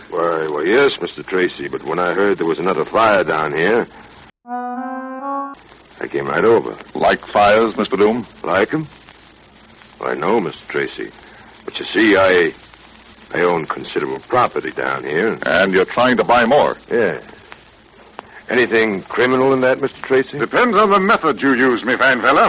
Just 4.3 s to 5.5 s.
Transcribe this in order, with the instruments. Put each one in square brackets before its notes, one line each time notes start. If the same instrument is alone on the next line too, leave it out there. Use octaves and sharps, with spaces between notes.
[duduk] B3
C4
C#4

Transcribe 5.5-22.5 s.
I came right over. Like fires, Mr. Doom? Like 'em? I know, Mr. Tracy. But you see, I I own considerable property down here. And you're trying to buy more? Yeah. Anything criminal in that, Mr. Tracy? Depends on the method you use, me fine fella.